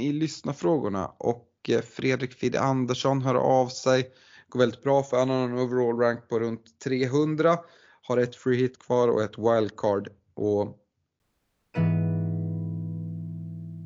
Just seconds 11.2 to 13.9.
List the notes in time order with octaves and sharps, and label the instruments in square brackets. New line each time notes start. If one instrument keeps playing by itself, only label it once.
[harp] G#2 E3 B3 B4 D#7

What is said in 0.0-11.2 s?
i lyssnarfrågorna och eh, Fredrik Fidde Andersson hör av sig. Går väldigt bra för han har en overall rank på runt 300. Har ett free hit kvar och ett wildcard. Och